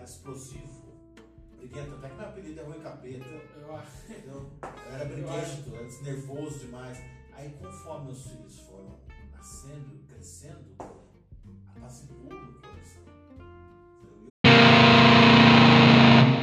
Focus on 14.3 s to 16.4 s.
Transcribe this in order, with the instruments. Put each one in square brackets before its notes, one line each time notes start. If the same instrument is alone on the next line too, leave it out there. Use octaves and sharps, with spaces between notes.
[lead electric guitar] C3 A#3